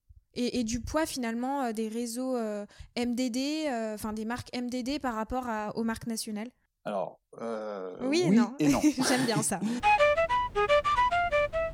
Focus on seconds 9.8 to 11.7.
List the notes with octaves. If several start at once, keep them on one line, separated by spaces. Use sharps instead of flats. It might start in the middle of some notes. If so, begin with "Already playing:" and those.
G#5
D5
E5
B5
G#4
D5
D6
B5
F5
D5
E5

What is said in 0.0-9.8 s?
et, du poids finalement des réseaux MDD, enfin des marques MDD par rapport aux marques nationales? Alors, euh, oui, et non. J'aime bien ça.